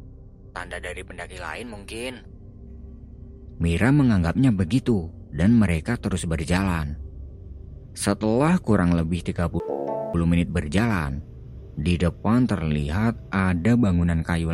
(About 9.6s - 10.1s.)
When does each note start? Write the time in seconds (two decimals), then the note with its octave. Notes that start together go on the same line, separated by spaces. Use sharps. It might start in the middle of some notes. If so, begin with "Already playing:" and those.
Already playing: A4
9.68 C#2
9.87 A3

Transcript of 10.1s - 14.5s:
menit berjalan, di depan terlihat ada bangunan kayu